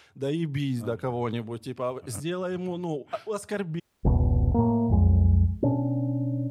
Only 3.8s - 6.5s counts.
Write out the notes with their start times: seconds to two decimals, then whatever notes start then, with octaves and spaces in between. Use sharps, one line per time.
4.05 F1 C#2 B2
4.54 A2 A#3
4.90 B1 F2 G#3
5.63 B2 C#4 D4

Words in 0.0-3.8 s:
доебись до кого-нибудь, типа, сделай ему, ну, оскорби